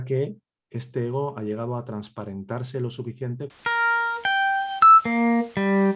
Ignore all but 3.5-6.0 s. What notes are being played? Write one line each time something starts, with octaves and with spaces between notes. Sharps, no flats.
A#4
G5
E6
A#3
G3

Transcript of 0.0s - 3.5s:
que este ego ha llegado a transparentarse lo suficiente